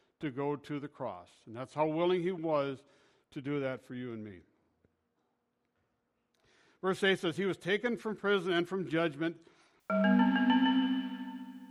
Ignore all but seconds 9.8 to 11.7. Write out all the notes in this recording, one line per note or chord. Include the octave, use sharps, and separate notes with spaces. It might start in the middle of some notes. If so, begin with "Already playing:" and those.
G3
B3
C4
B3
C4
C4